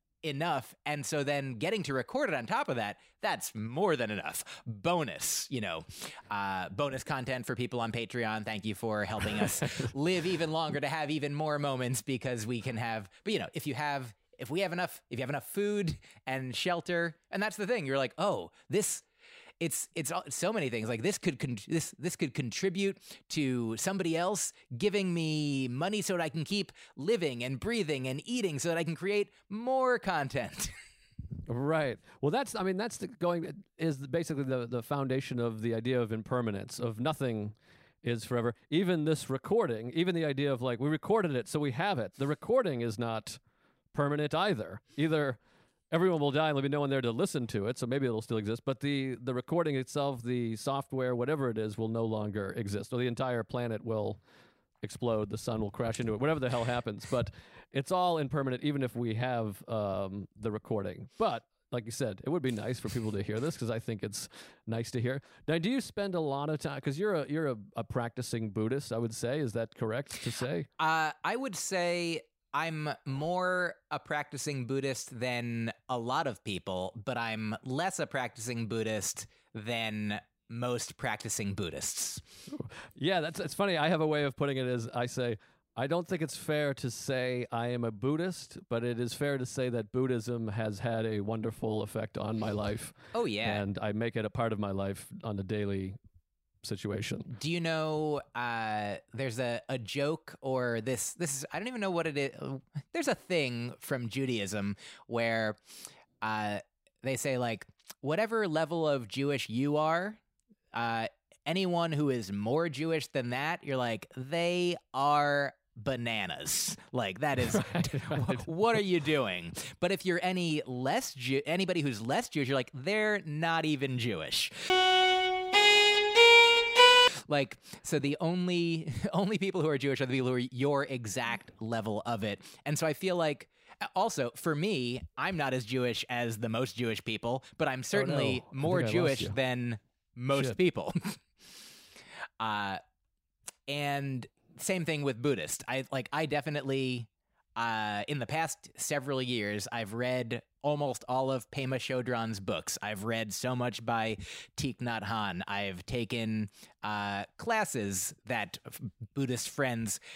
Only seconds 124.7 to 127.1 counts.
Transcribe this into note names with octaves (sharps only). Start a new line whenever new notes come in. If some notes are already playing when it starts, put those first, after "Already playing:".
Already playing: F#4
G#4
A#4
B4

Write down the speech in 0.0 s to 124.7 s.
enough. And so then getting to record it on top of that, that's more than enough. Bonus, you know, uh, bonus content for people on Patreon. Thank you for helping us live even longer to have even more moments because we can have, but you know, if you have, if we have enough, if you have enough food and shelter, and that's the thing, you're like, oh, this, it's it's so many things like this could con- this this could contribute to somebody else giving me money so that I can keep living and breathing and eating so that I can create more content. Right. Well, that's I mean that's the going is basically the the foundation of the idea of impermanence of nothing is forever. Even this recording, even the idea of like we recorded it so we have it. The recording is not permanent either. Either everyone will die and there'll be no one there to listen to it so maybe it'll still exist but the the recording itself the software whatever it is will no longer exist or the entire planet will explode the sun will crash into it whatever the hell happens but it's all impermanent even if we have um, the recording but like you said, it would be nice for people to hear this because I think it's nice to hear. Now, do you spend a lot of time? Because you're a you're a, a, practicing Buddhist, I would say. Is that correct to say? Uh, I would say I'm more a practicing Buddhist than a lot of people, but I'm less a practicing Buddhist than most practicing Buddhists. Yeah, that's it's funny. I have a way of putting it as I say, I don't think it's fair to say I am a Buddhist, but it is fair to say that Buddhism has had a wonderful effect on my life. Oh yeah. And I make it a part of my life on a daily situation. Do you know uh, there's a, a joke or this this is I don't even know what it is. There's a thing from Judaism where uh, they say like whatever level of Jewish you are, uh, anyone who is more Jewish than that, you're like they are bananas. Like that is what are you doing? But if you're any less Jew- anybody who's less Jewish, you're like they're not even Jewish.